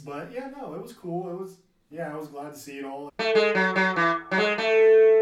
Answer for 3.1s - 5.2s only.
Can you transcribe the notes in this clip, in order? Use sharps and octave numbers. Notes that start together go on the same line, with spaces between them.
A3
G#3
F#3
F#3
E3
F#3
G#3
A3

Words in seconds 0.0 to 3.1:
But yeah, no, it was cool. It was yeah, I was glad to see it all.